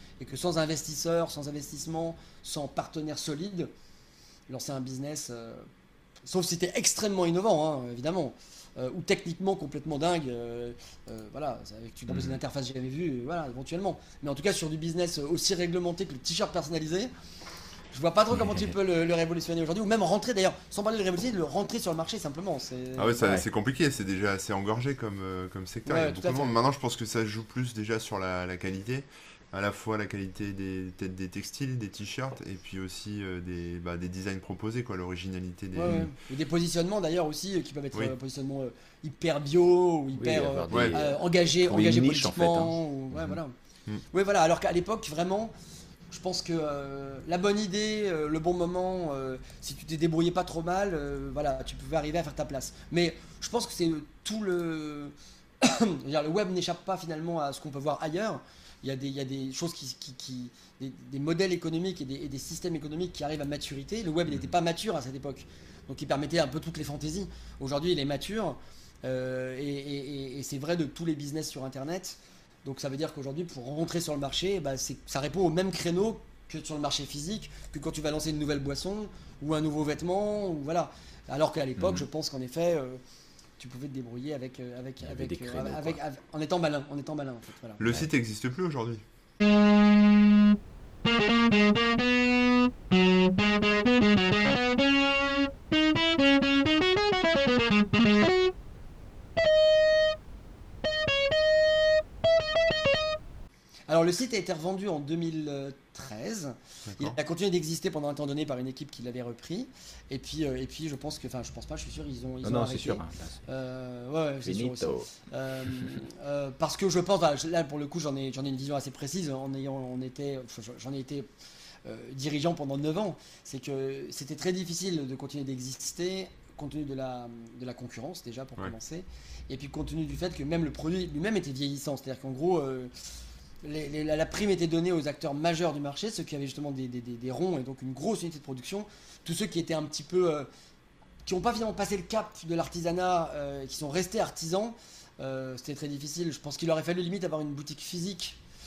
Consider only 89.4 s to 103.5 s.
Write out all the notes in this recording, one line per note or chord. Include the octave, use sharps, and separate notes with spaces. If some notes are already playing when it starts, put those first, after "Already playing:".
Already playing: G#3
A#3
G#3
A#3
G#3
A#3
B3
F#3
G#3
G#3
B3
G#3
F#3
G#3
C#4
B3
C#4
D#4
E4
C#4
C#4
D#4
F#4
G#4
F#4
E4
C#4
B3
A#3
G#3
G#3
A#3
G#3
E4
F#4
E5
D#5
D#5
C#5
D#5
E5
D#5
E5
D#5
C#5
D#5